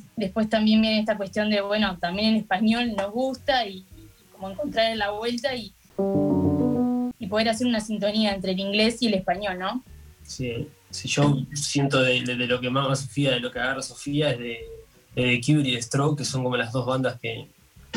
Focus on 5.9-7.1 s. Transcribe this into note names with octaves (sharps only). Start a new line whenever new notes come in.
G3
D3
F#2
D3
B3
B3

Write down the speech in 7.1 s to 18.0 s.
poder hacer una sintonía entre el inglés y el español, ¿no? Sí, si yo siento de, lo que mama Sofía, de lo que agarra Sofía, es de, eh, Cure y Stroke, que son como las dos bandas que,